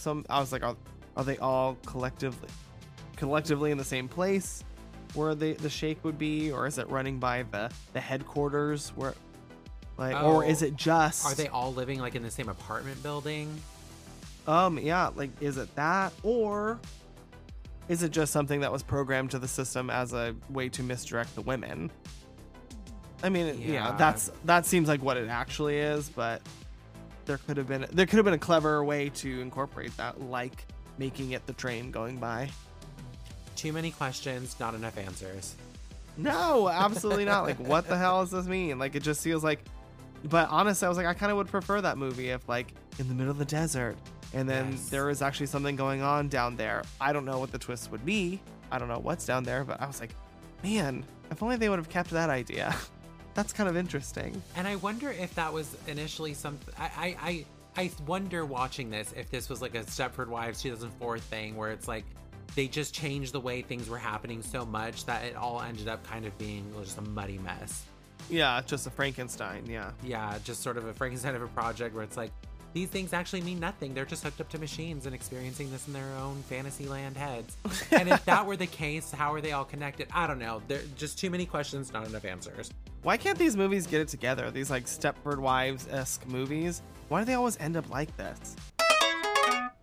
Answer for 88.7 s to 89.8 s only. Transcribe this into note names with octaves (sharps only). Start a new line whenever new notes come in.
E5
D#5
E4 C#5
G#4
C#5
D#5
B3 C#5